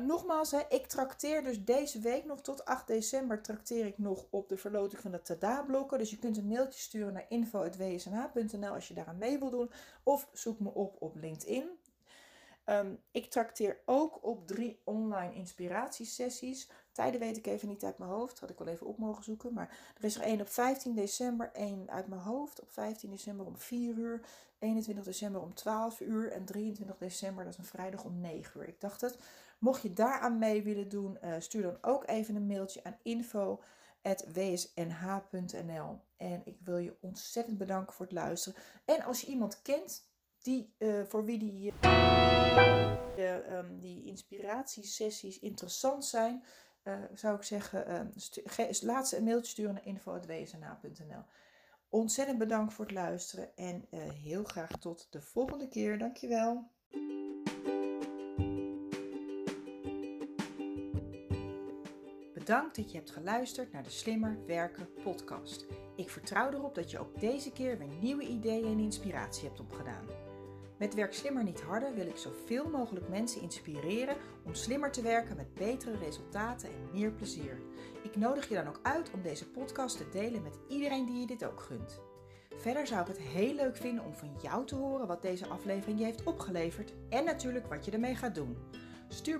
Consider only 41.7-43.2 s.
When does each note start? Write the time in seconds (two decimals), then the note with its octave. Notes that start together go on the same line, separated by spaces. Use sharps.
41.83 F2 A#2 E3 B3 F#4 E5
42.57 G#2 B4 G5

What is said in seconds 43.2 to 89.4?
uh, um, die inspiratiesessies interessant zijn, uh, zou ik zeggen, laat ze een mailtje sturen naar info.wsna.nl. Ontzettend bedankt voor het luisteren en heel graag tot de volgende keer. Dankjewel. Bedankt dat je hebt geluisterd naar de Slimmer Werken podcast. Ik vertrouw erop dat je ook deze keer weer nieuwe ideeën en inspiratie hebt opgedaan. Met Werk Slimmer Niet Harder wil ik zoveel mogelijk mensen inspireren om slimmer te werken met betere resultaten en meer plezier. Ik nodig je dan ook uit om deze podcast te delen met iedereen die je dit ook gunt. Verder zou ik het heel leuk vinden om van jou te horen wat deze aflevering je heeft opgeleverd en natuurlijk wat je ermee gaat doen. Stuur